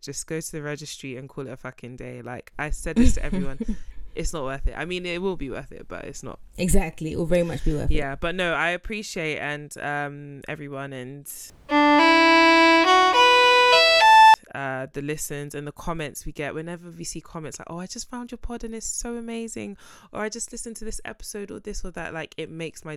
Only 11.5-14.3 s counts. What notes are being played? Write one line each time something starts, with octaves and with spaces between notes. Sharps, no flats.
D4
E4
F#4
B4
E5
A5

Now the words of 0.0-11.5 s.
Just go to the registry and call it a fucking day. Like I said this to everyone it's not worth it. I mean it will be worth it but it's not. Exactly. It will very much be worth it. yeah but no i appreciate and um everyone and